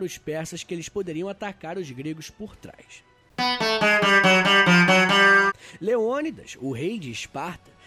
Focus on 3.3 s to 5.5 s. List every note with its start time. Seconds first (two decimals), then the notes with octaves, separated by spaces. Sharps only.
3.38 B3
3.60 A3
3.81 G#3
4.02 G3
4.24 F#3
4.45 G3
4.66 F3
4.88 F#3
5.09 G3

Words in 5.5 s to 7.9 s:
Leônidas, o rei de Esparta,